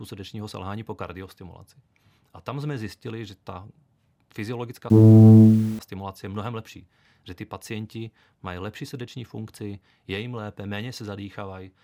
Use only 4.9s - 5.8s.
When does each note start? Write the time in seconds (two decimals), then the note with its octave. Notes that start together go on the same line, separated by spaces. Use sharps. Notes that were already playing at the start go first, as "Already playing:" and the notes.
Already playing: A2